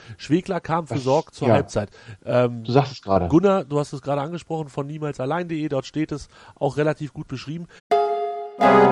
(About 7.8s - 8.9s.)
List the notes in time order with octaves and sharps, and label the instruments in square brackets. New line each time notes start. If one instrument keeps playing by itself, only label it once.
[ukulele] G#4 F5
[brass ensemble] C3 B3 [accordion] G3 G#3 G#4 [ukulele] C#5 E5 F5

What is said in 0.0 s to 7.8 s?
Schwegler kam für Sorg zur ja. Halbzeit. Ähm, Du sagst es gerade. Gunnar, du hast es gerade angesprochen von niemalsallein.de, dort steht es auch relativ gut beschrieben.